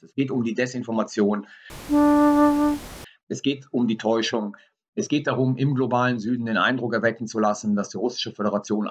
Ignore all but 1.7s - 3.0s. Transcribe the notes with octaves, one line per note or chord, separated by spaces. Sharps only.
D4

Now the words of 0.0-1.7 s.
Es geht um die Desinformation,